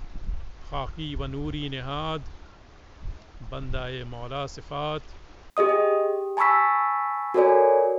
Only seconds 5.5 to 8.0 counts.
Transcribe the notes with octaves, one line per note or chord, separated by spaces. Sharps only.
G4 G#4 D#5 D#6
G4
G#5 A5 B5 C#6 E6 B6
F#4 A4 A#4 C#5 D5 G#5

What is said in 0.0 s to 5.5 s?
खाकी व नूरी नहाद, बंदा मौला सिफ़ात।